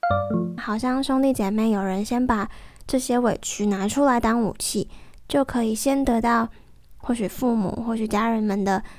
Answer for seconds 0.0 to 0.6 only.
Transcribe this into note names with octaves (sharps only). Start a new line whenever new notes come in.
F5
G2 D5
F3 A3